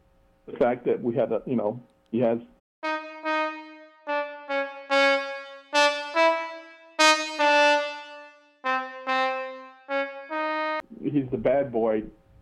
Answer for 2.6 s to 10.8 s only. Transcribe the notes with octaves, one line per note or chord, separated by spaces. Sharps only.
D#4
D#4
D4
C#4
C#4
D4
E4
D#4
D4
C4
C4
C#4
D#4